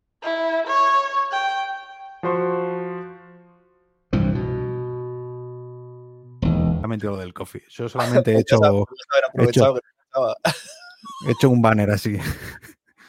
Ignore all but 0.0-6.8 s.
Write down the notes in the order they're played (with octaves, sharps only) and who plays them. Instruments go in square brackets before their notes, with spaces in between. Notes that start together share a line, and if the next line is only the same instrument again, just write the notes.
[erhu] E4
C#5
G5
[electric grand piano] F3 F#4 C5 C6 C#6
[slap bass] C2 G2 E3 F3
B2
E1 D#2